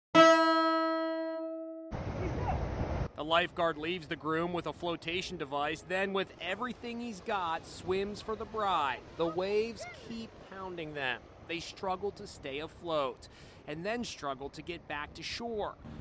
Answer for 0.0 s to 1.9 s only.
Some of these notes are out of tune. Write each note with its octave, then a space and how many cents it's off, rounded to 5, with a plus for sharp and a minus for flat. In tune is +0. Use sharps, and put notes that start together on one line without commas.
E4 -30